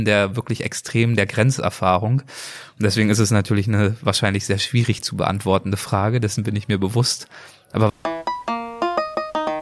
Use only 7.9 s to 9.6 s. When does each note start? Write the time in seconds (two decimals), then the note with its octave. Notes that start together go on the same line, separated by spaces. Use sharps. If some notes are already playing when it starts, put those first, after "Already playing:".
8.05 E3
8.27 B5
8.48 A#3
8.82 F4
8.97 D#5
9.17 D#5
9.35 D#4
9.47 D#3